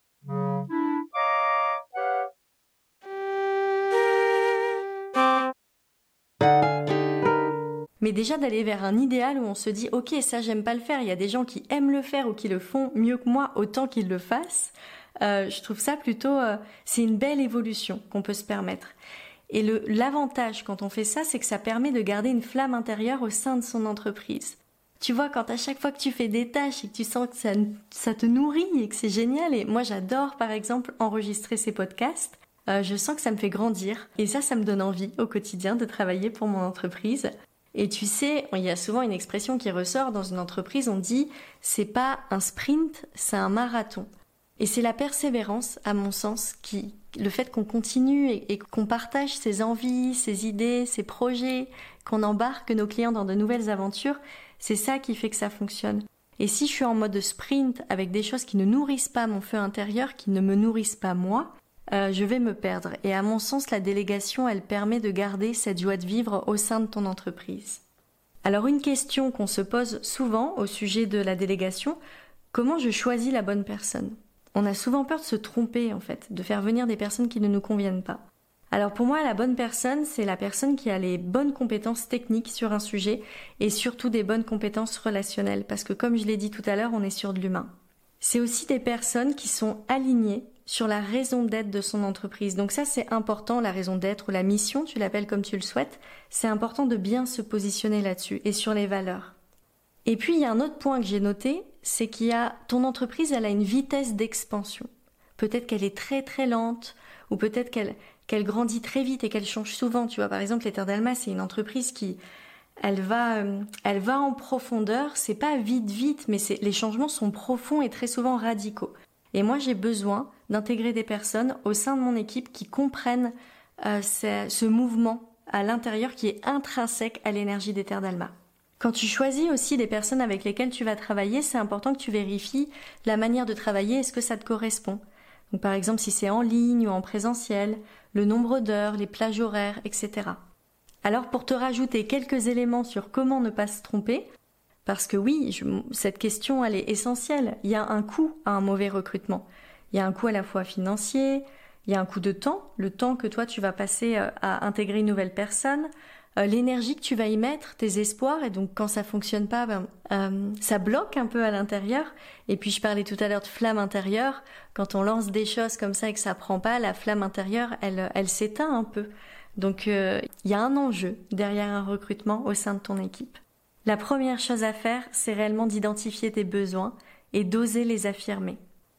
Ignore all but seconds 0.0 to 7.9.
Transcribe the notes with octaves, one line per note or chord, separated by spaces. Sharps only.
C#3 F#3
D4 E4
C#5 D#5 F5 A#5 D6
G4 B4 C#5 F5 F#5
G4
A#4
C4 D6
D3 D#4 F#5
F5 G#5
D3 D#4 G4
A#4 B4